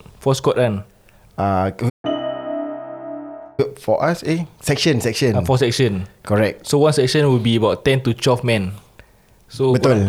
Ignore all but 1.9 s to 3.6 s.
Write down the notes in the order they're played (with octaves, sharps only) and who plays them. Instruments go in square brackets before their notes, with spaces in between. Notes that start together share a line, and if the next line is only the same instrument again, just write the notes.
[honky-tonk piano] C2 D4 E4 D#5 F#7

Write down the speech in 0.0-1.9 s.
4 squad kan uh,